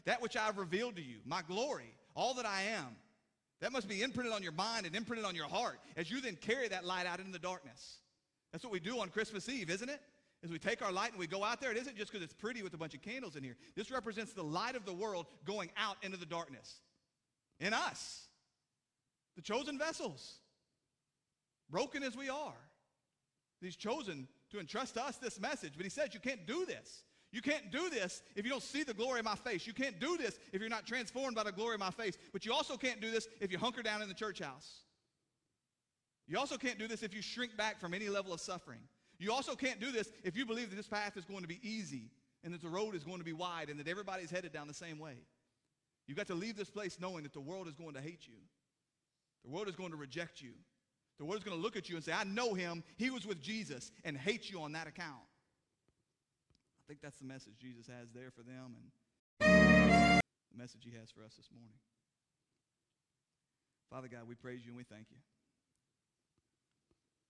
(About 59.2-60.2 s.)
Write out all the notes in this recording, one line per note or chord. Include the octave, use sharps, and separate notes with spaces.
D2 D3 F#3 A#3 D#5
F5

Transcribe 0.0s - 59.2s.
That which I've revealed to you, my glory, all that I am, that must be imprinted on your mind and imprinted on your heart as you then carry that light out into the darkness. That's what we do on Christmas Eve, isn't it? As we take our light and we go out there, it isn't just because it's pretty with a bunch of candles in here. This represents the light of the world going out into the darkness. In us, the chosen vessels broken as we are. He's chosen to entrust us this message, but he says you can't do this. You can't do this if you don't see the glory of my face. You can't do this if you're not transformed by the glory of my face. But you also can't do this if you hunker down in the church house. You also can't do this if you shrink back from any level of suffering. You also can't do this if you believe that this path is going to be easy and that the road is going to be wide and that everybody's headed down the same way. You've got to leave this place knowing that the world is going to hate you. The world is going to reject you. The world's going to look at you and say, I know him. He was with Jesus and hate you on that account. I think that's the message Jesus has there for them and